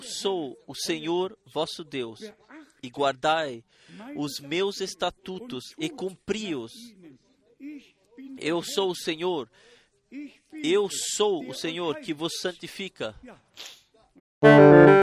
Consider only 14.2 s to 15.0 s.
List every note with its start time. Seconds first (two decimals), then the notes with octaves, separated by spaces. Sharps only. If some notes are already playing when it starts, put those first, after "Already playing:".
14.44 D3 A3
14.58 G3
14.72 F3
14.86 G3